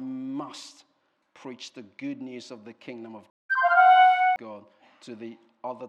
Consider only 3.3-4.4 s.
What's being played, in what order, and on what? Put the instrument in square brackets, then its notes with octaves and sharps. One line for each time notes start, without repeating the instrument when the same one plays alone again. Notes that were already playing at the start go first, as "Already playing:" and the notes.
[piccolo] G6
C6
F5
F6
F#5